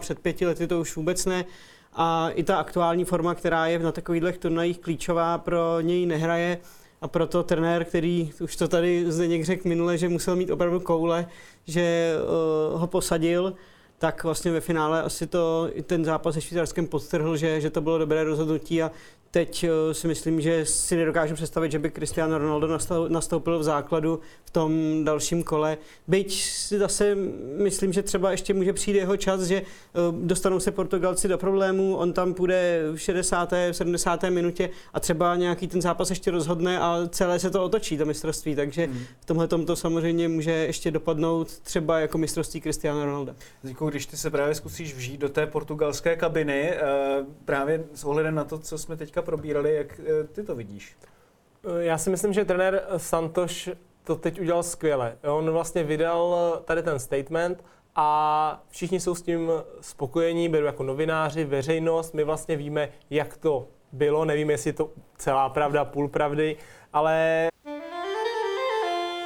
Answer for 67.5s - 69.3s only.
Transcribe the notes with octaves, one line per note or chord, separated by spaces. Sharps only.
D4
E4
F4
G4
A4
A#4
A4
G4
C5
A4
F4